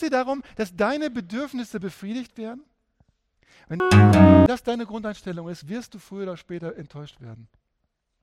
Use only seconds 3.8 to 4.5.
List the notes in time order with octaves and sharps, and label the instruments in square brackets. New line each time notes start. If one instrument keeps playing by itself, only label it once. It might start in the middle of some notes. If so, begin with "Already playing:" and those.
Already playing: [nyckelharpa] F#4
[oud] G#2
[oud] F#2 [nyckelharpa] D#4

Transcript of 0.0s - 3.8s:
dir darum, dass deine Bedürfnisse befriedigt werden? Wenn